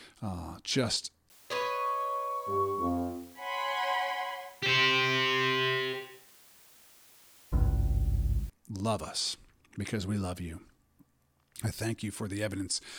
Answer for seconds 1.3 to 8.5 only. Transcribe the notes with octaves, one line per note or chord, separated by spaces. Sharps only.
B4 C#5 D#5 C#6
G2
F2
C#5 F#5 G#5 B5 C6
G4 C5
G#1 C#2 G2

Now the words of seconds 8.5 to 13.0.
love us because we love you. I thank you for the evidence